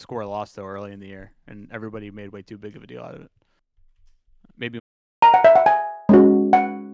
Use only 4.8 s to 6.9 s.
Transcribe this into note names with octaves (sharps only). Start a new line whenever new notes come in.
A#5
F#5
E5
F#5
G#5
G#3 C#4 F#4
F#5